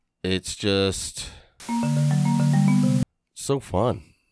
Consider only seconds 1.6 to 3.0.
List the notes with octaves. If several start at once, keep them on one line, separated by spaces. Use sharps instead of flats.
A#3
D3
D3
F#3
A#3
D3
G3
B3
C3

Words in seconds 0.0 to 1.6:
it's just